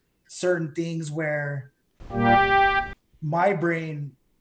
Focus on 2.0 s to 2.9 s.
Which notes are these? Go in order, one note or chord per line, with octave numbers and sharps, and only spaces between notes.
A#2 G3 A#3 G4